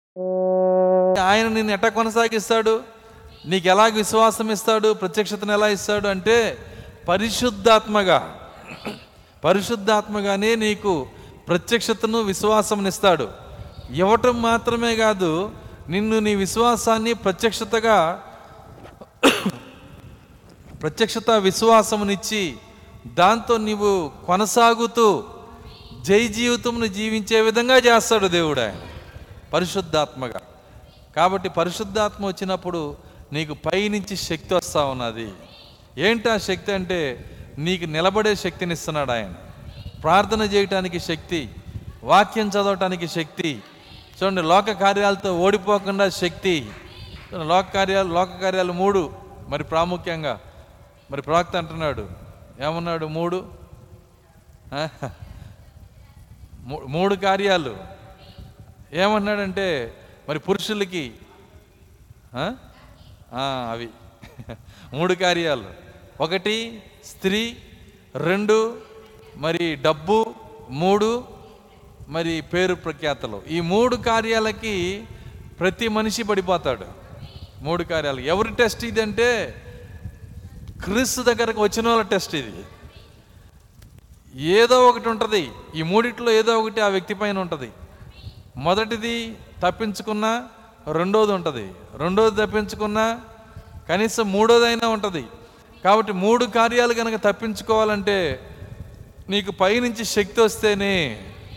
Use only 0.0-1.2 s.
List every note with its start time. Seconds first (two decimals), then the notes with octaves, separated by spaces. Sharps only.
0.19 F#3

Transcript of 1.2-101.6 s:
ఆయన నిన్ను ఎట్ట కొనసాగిస్తాడు? నీకు ఎలా విశ్వాసం ఇస్తాడు? ప్రత్యక్షతను ఎలా ఇస్తాడు? అంటే పరిశుద్ధాత్మగా. పరిశుద్ధాత్మగానే నీకు ప్రత్యక్షతను విశ్వాసమునిస్తాడు ఇవ్వటం మాత్రమే కాదు నిన్ను నీ విశ్వాసాన్ని ప్రత్యక్షతగా ప్రత్యక్షత విశ్వాసమునిచ్చి దాంతో నీవు కొనసాగుతూ జై జీవితమును జీవించే విధంగా చేస్తాడు దేవుడు ఆయన. పరిశుద్ధాత్మగా. కాబట్టి పరిశుద్ధాత్మ వచ్చినప్పుడు నీకు పైనుంచి శక్తి వస్తూ ఉన్నది. ఏంటి ఆ శక్తి అంటే నీకు నిలబడే శక్తిని ఇస్తున్నాడు ఆయన. ప్రార్థన చేయటానికి శక్తి వాక్యం చదవటానికి శక్తి. చూడండి లోక కార్యాలతో ఓడిపోకుండా శక్తి. లోక కార్యాలు లోక కార్యాలు మూడు. మరి ప్రాముఖ్యంగా మరి ప్రవక్త అంటున్నాడు. ఏమన్నాడు మూడు? మూడు కార్యాలు. ఏమన్నాడంటే మరి పురుషులకి అవి. మూడు కార్యాలు. ఒకటి స్త్రీ. రెండు మరి డబ్బు. మూడు మరి పేరు ప్రఖ్యాతలు. ఈ మూడు కార్యాలకి ప్రతి మనిషి పడిపోతాడు. మూడు కార్యాలు. ఎవరి టెస్ట్ ఇది అంటే క్రీస్తు దగ్గరకు వచ్చిన వాళ్ళ టెస్ట్ ఇది. ఏదో ఒకటి ఉంటుంది. ఈ మూడిట్లో ఏదో ఒకటి ఆ వ్యక్తి పైన ఉంటుంది. మొదటిది తప్పించుకున్నా రెండోది ఉంటుంది. రెండోది తప్పించుకున్నా కనీసం మూడోదైనా ఉంటుంది. కాబట్టి మూడు కార్యాలు కనుక తప్పించుకోవాలంటే నీకు పైనుంచి శక్తి వస్తేనే